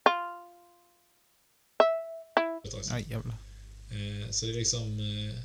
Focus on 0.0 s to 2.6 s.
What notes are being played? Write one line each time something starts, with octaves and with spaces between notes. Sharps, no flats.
F4
E5
E4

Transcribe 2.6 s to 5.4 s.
ett tag sedan. Jävlar. Eh, Så det är liksom... eh,